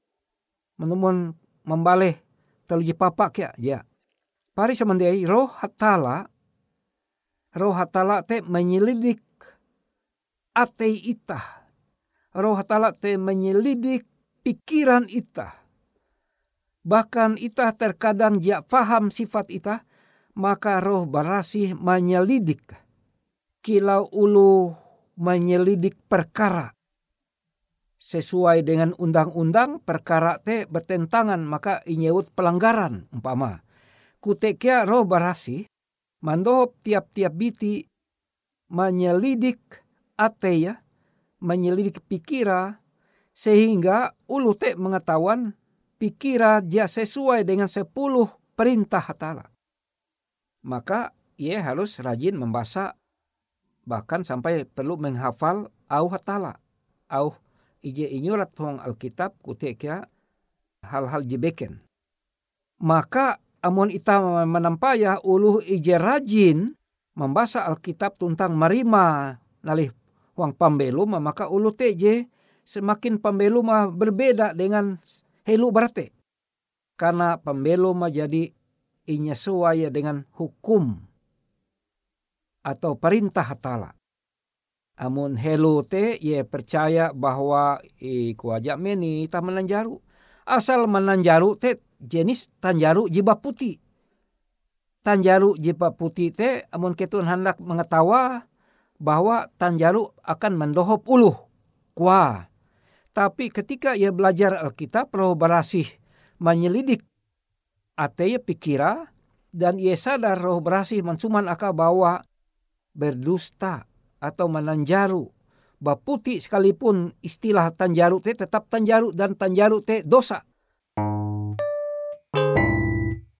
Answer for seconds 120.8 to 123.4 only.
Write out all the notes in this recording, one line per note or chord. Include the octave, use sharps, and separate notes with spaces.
G#2
D5
D3 G#4 C5
C#2 G2 A#2 E4 B6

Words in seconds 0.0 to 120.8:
Menumun membaleh telu je papa kia, ya. Pari semendai roh hatala, roh hatala te menyelidik ate ita roh hatala te menyelidik pikiran ita. Bahkan ita terkadang dia faham sifat ita, maka roh barasih menyelidik. Kilau ulu menyelidik perkara. Sesuai dengan undang-undang perkara te bertentangan maka inyewut pelanggaran umpama. Kutekia roh barasih mandohop tiap-tiap biti menyelidik ate ya menyelidik pikira sehingga ulu te mengetahuan pikira dia sesuai dengan sepuluh perintah hatala. Maka ia harus rajin membaca bahkan sampai perlu menghafal au hatala. Au ije inyurat hong Alkitab kutekia hal-hal jebeken. Maka amun ita menampaya ulu ije rajin membaca Alkitab tentang marima nalih wang pambelum maka ulu teje semakin pambelum berbeda dengan helu berate. Karena pambelum jadi inya suaya dengan hukum atau perintah hatala. Amun helu te ye percaya bahwa i kuajak meni ta menanjaru. Asal menanjaru te jenis tanjaru jiba putih. tanjaru jipa putih te amun ketun hendak mengetawa bahwa tanjaru akan mendohop uluh kuah. Tapi ketika ia belajar Alkitab, roh berasih menyelidik ataya pikira dan ia sadar roh berasih mencuman aka bahwa berdusta atau menanjaru baputi sekalipun istilah tanjaru te tetap tanjaru dan tanjaru te dosa